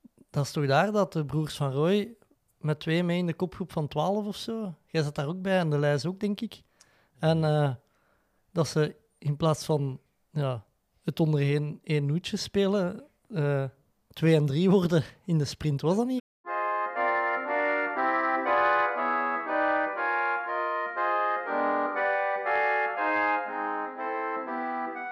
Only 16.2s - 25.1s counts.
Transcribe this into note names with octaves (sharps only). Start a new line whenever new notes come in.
F4 G#4 C5 D#5
C4 F4 A#4 D5 F5
D4 F#4 A#4 D5 F5
C4 E4 G4
F4 G#4 B4 D5 F#5
B3 E4 G#4 C#5 E5
D#4 G4 B4 D5
F4 A#4 C#5 F5 G#5
F4 A#4 D#5
F4 G#4 C5 D#5
G#3 B3 D4 G4 A#4
G4 B4 D5 F#5
F#4 A4 D5 F5 G#5
D#4 G#4 C5 F5 G#5
G#3 C4 D#4 G#4
C4 E4 A4 C5
B3 E4 G4
F#5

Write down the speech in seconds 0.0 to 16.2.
Dat is toch daar dat de broers van Roy met twee mee in de kopgroep van 12 of zo. Jij zat daar ook bij en de lijst ook, denk ik. En eh, dat ze in plaats van ja, het onder één, één nootje spelen, eh, twee en drie worden in de sprint. Was dat niet?